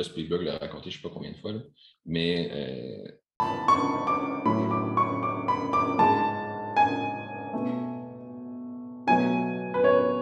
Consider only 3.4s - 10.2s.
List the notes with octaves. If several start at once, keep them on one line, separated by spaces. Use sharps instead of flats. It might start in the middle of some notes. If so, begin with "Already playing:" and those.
Already playing: G#2 E3 A3 A5 B5
C#6
D6
A2 F#3 A3 B5
D6
C#6
D6
B5
D6
G#2 G#3 A5
G#5
B2 A3
B2 F#3 A3 G#5
B4
C#5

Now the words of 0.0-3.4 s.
Spielberg l'a raconté je ne sais pas combien de fois, mais